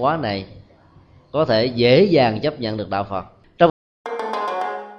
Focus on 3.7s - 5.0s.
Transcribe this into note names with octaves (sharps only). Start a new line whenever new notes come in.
A#3
A3
G#3
F#3
G#3